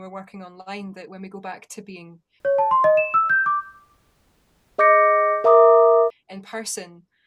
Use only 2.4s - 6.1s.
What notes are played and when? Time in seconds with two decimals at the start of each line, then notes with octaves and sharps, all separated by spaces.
2.45 C#5
2.58 A5
2.71 C6
2.84 D#5
2.97 E7
3.14 E6
3.30 G6
3.46 D6
4.78 G#4 D#5 D6 G6 A#6 C#7
5.44 A#4 E5 A#5 D6 D#6